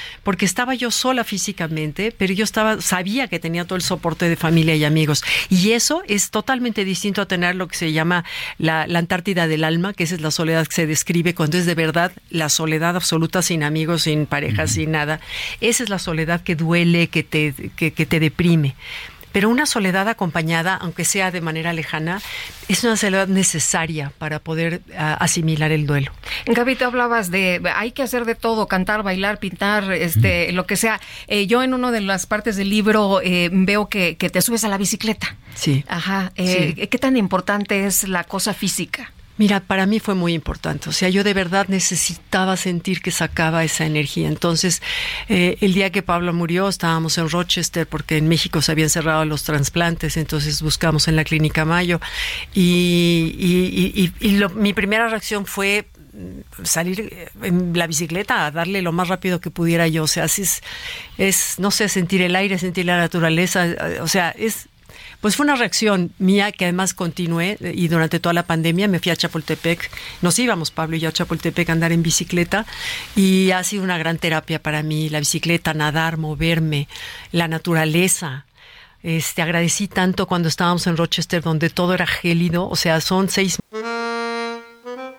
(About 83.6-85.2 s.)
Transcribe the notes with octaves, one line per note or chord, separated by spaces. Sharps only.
A3
A#3
B3
C4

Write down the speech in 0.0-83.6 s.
porque estaba yo sola físicamente, pero yo estaba, sabía que tenía todo el soporte de familia y amigos, y eso es totalmente distinto a tener lo que se llama la, la Antártida del alma, que esa es la soledad que se describe cuando es de verdad la soledad absoluta sin amigos, sin pareja, uh -huh. sin nada, esa es la soledad que duele, que te, que, que te deprime pero una soledad acompañada, aunque sea de manera lejana, es una soledad necesaria para poder uh, asimilar el duelo. Gaby, te hablabas de hay que hacer de todo, cantar, bailar, pintar, este, mm. lo que sea. Eh, yo en una de las partes del libro eh, veo que, que, te subes a la bicicleta. Sí. Ajá. Eh, sí. ¿Qué tan importante es la cosa física? Mira, para mí fue muy importante. O sea, yo de verdad necesitaba sentir que sacaba esa energía. Entonces, eh, el día que Pablo murió, estábamos en Rochester porque en México se habían cerrado los trasplantes. Entonces buscamos en la clínica Mayo y, y, y, y lo, mi primera reacción fue salir en la bicicleta a darle lo más rápido que pudiera yo. O sea, es, es no sé, sentir el aire, sentir la naturaleza. O sea, es pues fue una reacción mía que además continué y durante toda la pandemia me fui a Chapultepec, nos íbamos Pablo y yo a Chapultepec a andar en bicicleta y ha sido una gran terapia para mí, la bicicleta, nadar, moverme, la naturaleza, este, agradecí tanto cuando estábamos en Rochester, donde todo era gélido, o sea, son seis